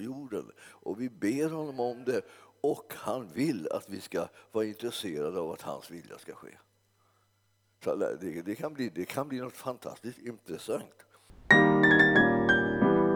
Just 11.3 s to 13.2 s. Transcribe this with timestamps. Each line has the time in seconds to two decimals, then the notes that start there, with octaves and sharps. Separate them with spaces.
11.50 D#3 G3 A#3 A#6
11.83 A6
11.91 G#6
11.99 A6
12.15 A#2 G3 A#3 C#4 G#6
12.49 G6
12.81 E3 G3 B3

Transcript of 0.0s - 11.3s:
jorden. Och vi ber honom om det och han vill att vi ska vara intresserade av att hans vilja ska ske. Så det, det, kan bli, det kan bli något fantastiskt intressant.